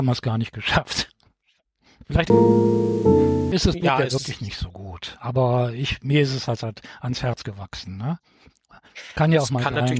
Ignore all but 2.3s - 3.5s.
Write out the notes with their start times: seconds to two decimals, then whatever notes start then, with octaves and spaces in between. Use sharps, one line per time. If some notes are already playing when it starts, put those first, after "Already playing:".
Already playing: A2 F3 G#3 A#3 A#4
3.04 F2 C#3 F#3 B3 D#4 A4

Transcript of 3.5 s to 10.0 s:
ist es ja, ja wirklich nicht so gut, aber ich, mir ist es halt, halt ans Herz gewachsen. Ne? Kann ja auch mal sein,